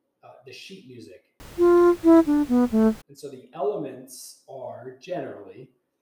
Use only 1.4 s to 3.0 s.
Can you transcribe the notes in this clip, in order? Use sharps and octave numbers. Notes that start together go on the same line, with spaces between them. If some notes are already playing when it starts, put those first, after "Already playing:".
F4
E4
D4
B3
A3